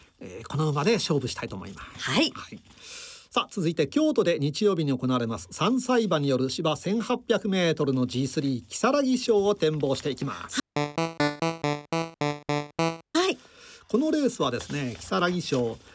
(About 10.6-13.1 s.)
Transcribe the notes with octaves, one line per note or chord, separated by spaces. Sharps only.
D3
E3
D3 D4
E3
D3
E3
D3
D3
E3